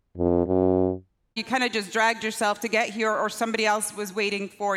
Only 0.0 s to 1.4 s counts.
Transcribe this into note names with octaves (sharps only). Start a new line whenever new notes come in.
F2
F#2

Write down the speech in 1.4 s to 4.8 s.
you kind of just dragged yourself to get here, or somebody else was waiting for